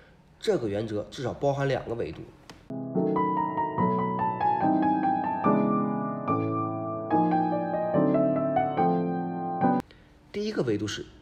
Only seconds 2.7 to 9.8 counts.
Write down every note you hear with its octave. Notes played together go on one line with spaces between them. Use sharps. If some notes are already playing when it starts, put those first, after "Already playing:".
Already playing: C3 E3 G#3
D#3 F#3 A3 C#4
B5
A#5
A#5
B2 F#3 A3 B5
B5
A5
G#5
E3 G3 C4 D#4 G5
G#5
G5
A5
C#3 E3 G#3 B3 D4 D6
A2 E3 A3 C#4 D6
F3 A#3 D#4 G#5
G5
D5
D#5
D3 F#3 A3 C4 D#4 D5
E5
E5
F#5
F3 A3 C4 G5
C#3 F#3 B3 D4 G5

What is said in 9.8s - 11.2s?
第一个维度是